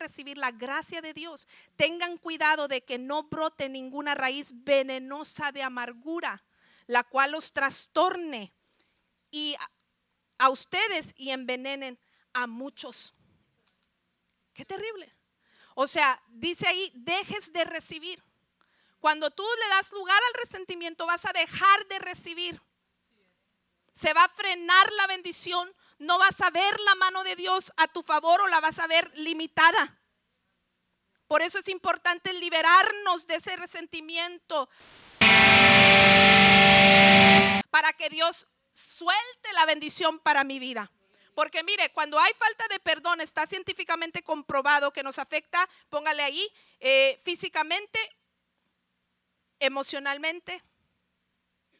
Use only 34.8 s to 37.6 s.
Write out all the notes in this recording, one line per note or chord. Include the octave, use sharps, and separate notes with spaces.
G3 A3